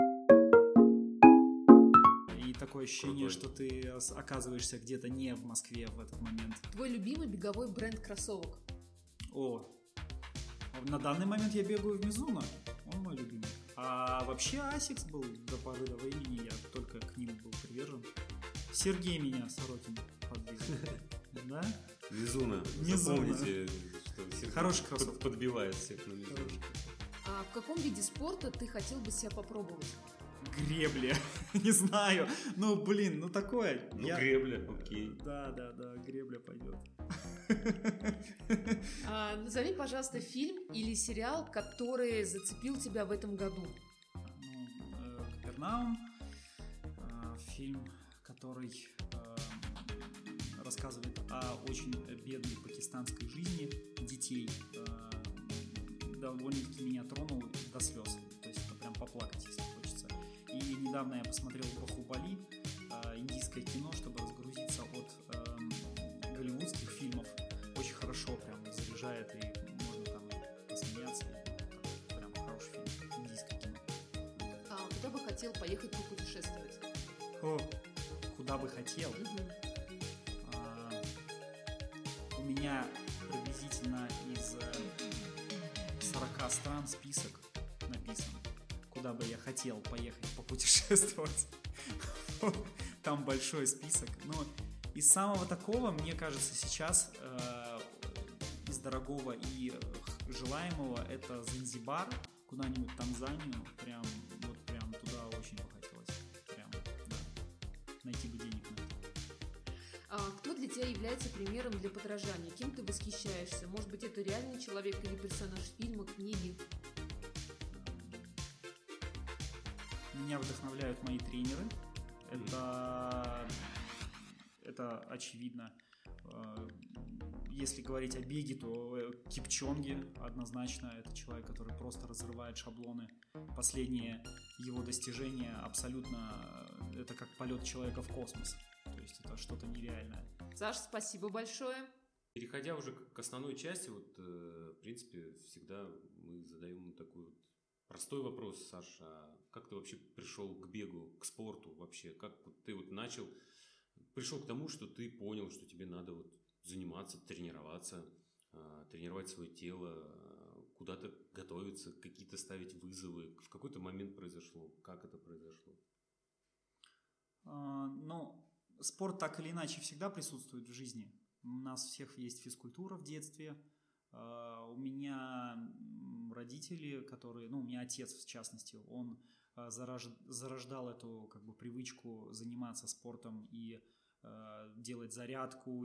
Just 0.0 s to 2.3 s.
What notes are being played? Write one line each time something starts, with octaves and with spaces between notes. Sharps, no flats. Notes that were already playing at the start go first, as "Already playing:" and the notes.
Already playing: C4 G4 F5
A#3 E4 G#4 C#5
A#4
A#3 C#4 F4 G#4
C4 E4 G#4 G#5
A#3 C#4 F4 G#4
E6
C#6